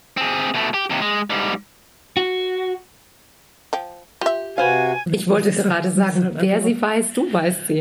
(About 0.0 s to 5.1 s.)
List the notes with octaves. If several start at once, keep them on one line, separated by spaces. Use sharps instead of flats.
C4 G#4
B2 A3
G4
D#2 C3
G#3
G#2 G3
F#4
F3 G5
F4 G4 E5
C3 F#4 B4 C5 F5 G#5